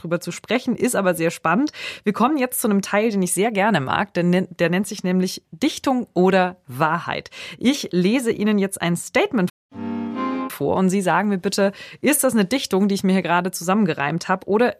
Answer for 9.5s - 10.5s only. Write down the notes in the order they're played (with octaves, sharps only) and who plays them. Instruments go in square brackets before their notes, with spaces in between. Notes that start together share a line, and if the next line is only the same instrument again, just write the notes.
[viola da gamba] G2 A#3
G#3 C4 F4